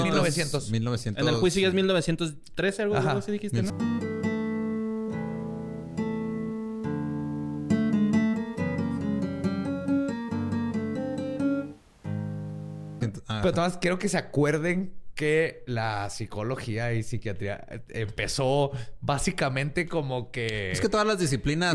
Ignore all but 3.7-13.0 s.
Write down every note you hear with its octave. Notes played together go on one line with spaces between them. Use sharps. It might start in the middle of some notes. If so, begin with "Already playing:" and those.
Already playing: G2 E3
A#3
A3
A3
E2 C3 E3
A3
F2 D3
A3
G#3
A3
A#3
F#2 C#3 E3 B3
A#3
G#3
G3
G3
C#4
C#4
A#3
G2 D3 A#3
A#3
A3
C4
C4
C#4
G#2 D#3